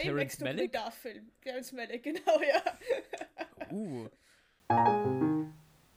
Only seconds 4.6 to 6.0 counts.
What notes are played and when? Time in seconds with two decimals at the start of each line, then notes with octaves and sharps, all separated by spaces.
4.70 A#2 G#5
4.77 A#5
4.86 G#3 G#5
5.04 C3
5.21 D#3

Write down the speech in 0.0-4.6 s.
IMAX-Dokumentarfilm. Terrence Malick, genau, ja. Uh.